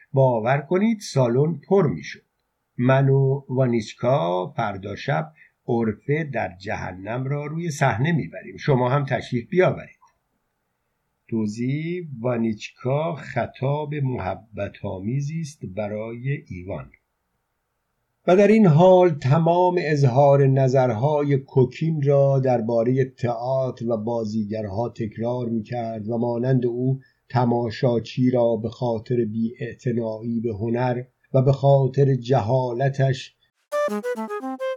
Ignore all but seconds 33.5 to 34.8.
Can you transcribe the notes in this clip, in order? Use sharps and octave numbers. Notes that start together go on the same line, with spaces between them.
D5
G#3
B4
A3
G#4
C4
C5